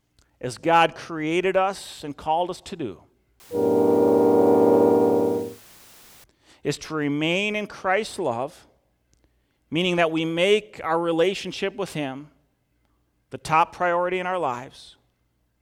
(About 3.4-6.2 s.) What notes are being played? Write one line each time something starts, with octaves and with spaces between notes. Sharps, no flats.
F#2 A2 B3 D4 G4 A#4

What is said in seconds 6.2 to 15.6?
is to remain in Christ's love meaning that we make our relationship with Him the top priority in our lives,